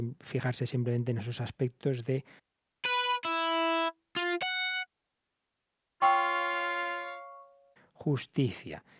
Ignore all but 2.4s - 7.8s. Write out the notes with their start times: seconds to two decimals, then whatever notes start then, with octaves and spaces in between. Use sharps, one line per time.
2.85 B4
3.25 E4
4.16 F4
4.43 F#5
6.02 F4 C#5 F5 G5 C6 C#6 E6